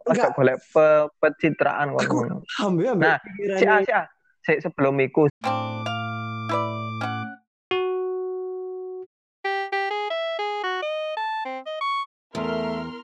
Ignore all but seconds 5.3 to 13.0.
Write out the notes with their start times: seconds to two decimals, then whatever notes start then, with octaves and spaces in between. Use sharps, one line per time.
5.44 A2 C#3 C4 D4 D6
5.86 F5
6.49 E4 B4 D5
7.01 C#4 F#5
7.71 F#4
9.45 G4
9.73 G4
9.91 G#4
10.10 E5
10.39 G#4
10.63 F#4
10.82 D#5
11.17 A5
11.45 C4
11.66 D#5
11.81 C#6
12.35 E2 A3 A#4 E5 C6 F6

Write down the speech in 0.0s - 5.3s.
Enggak. Cok golek pe- pencitraan kon ambek Nah, Si pikirannya- Asia, si sebelum iku,